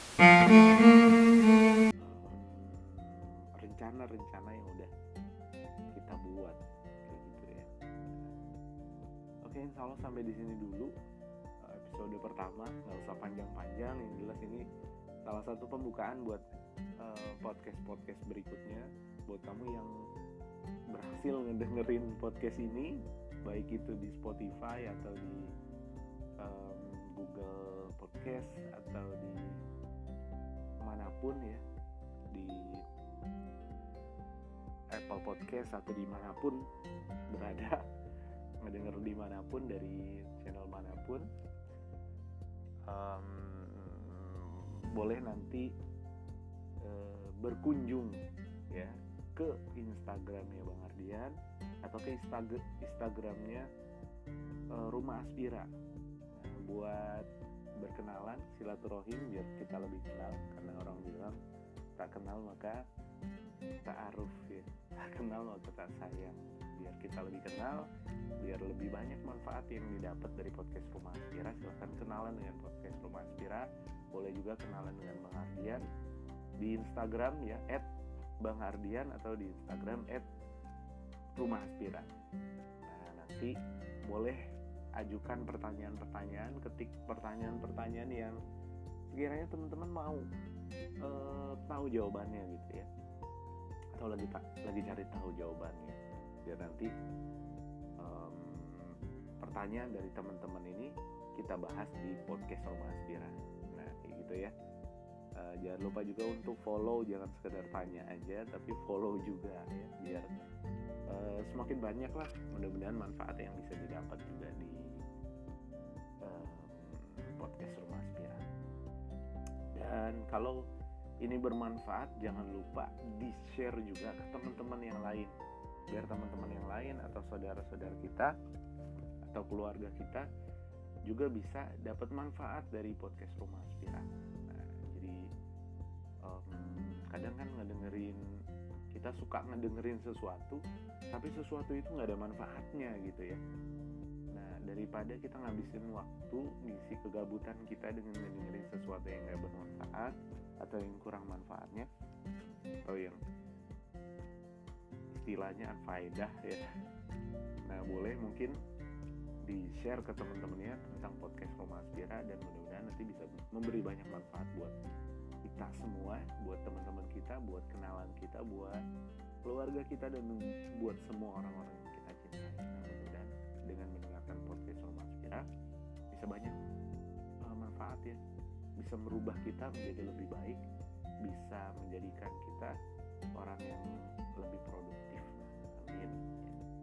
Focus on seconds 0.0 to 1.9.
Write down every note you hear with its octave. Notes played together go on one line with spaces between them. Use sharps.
F3
A3
A#3
A#3
A3